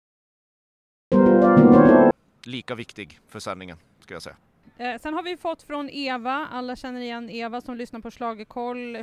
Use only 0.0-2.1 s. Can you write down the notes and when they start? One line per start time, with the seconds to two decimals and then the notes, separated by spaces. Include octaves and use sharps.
1.12 G3 B3 A#4 C5
1.26 F4
1.42 D5 F5
1.57 D#3 A#3 B3 F#4
1.72 C4 C5 C#5
1.85 C4 E4 A4